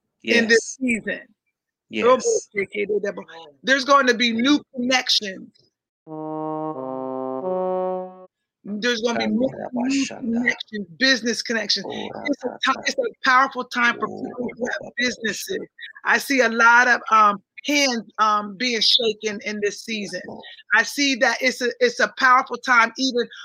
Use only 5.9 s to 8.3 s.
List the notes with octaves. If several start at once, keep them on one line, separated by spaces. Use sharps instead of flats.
D#3
C3
F#3